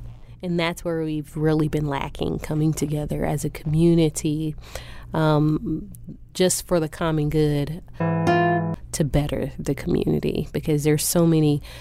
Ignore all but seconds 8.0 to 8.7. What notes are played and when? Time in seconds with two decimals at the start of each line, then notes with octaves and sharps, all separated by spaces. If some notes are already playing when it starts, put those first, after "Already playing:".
Already playing: G#2 E3
8.27 F4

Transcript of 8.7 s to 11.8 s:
to better the community because there's so many